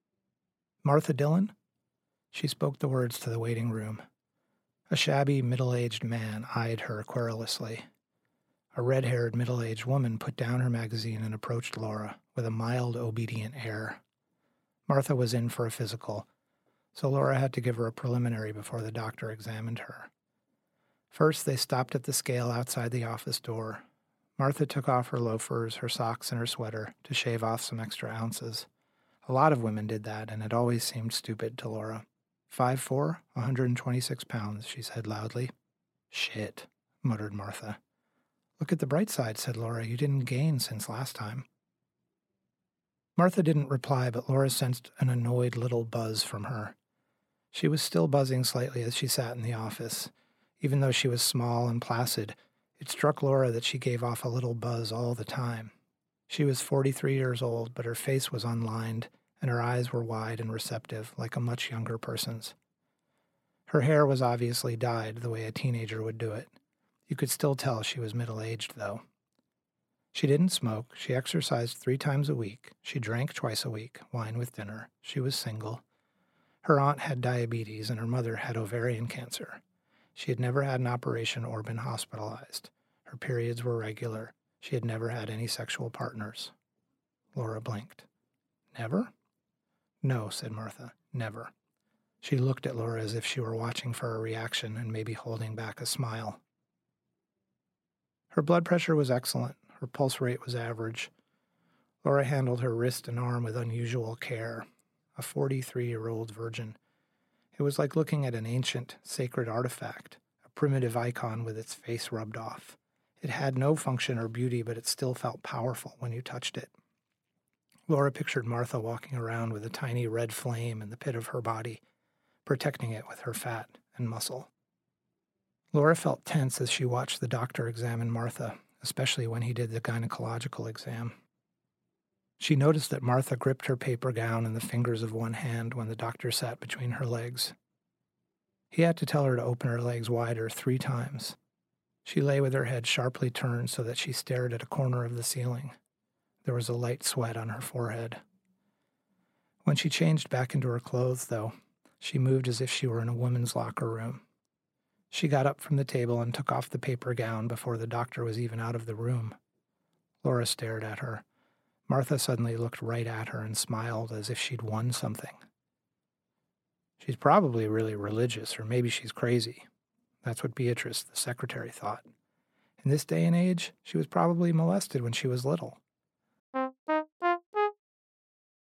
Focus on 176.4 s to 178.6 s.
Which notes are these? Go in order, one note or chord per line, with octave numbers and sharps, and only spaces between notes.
C4
D#4
F4
G#4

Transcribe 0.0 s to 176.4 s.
Martha Dillon? She spoke the words to the waiting room. A shabby, middle aged man eyed her querulously. A red haired, middle aged woman put down her magazine and approached Laura with a mild, obedient air. Martha was in for a physical, so Laura had to give her a preliminary before the doctor examined her. First, they stopped at the scale outside the office door. Martha took off her loafers, her socks, and her sweater to shave off some extra ounces. A lot of women did that, and it always seemed stupid to Laura. Five four, 126 pounds, she said loudly. Shit, muttered Martha. Look at the bright side, said Laura. You didn't gain since last time. Martha didn't reply, but Laura sensed an annoyed little buzz from her. She was still buzzing slightly as she sat in the office. Even though she was small and placid, it struck Laura that she gave off a little buzz all the time. She was 43 years old, but her face was unlined, and her eyes were wide and receptive, like a much younger person's. Her hair was obviously dyed the way a teenager would do it. You could still tell she was middle aged, though. She didn't smoke. She exercised three times a week. She drank twice a week, wine with dinner. She was single. Her aunt had diabetes and her mother had ovarian cancer. She had never had an operation or been hospitalized. Her periods were regular. She had never had any sexual partners. Laura blinked. Never? No, said Martha. Never. She looked at Laura as if she were watching for a reaction and maybe holding back a smile. Her blood pressure was excellent. Her pulse rate was average. Laura handled her wrist and arm with unusual care a 43 year old virgin. It was like looking at an ancient, sacred artifact, a primitive icon with its face rubbed off. It had no function or beauty, but it still felt powerful when you touched it. Laura pictured Martha walking around with a tiny red flame in the pit of her body, protecting it with her fat and muscle. Laura felt tense as she watched the doctor examine Martha, especially when he did the gynecological exam. She noticed that Martha gripped her paper gown in the fingers of one hand when the doctor sat between her legs. He had to tell her to open her legs wider three times. She lay with her head sharply turned so that she stared at a corner of the ceiling. There was a light sweat on her forehead. When she changed back into her clothes, though, she moved as if she were in a women's locker room. She got up from the table and took off the paper gown before the doctor was even out of the room. Laura stared at her. Martha suddenly looked right at her and smiled as if she'd won something. She's probably really religious, or maybe she's crazy. That's what Beatrice, the secretary, thought. In this day and age, she was probably molested when she was little.